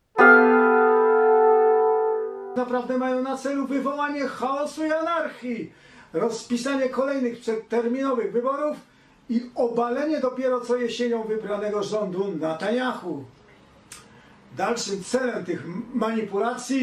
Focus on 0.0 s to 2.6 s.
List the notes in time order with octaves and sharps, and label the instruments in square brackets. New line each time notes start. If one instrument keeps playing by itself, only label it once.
[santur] B3 G4 F5 [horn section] A4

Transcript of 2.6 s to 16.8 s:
naprawdę mają na celu wywołanie chaosu i anarchii, rozpisanie kolejnych przedterminowych wyborów i obalenie dopiero co jesienią wybranego rządu Netanyahu. Dalszym celem tych manipulacji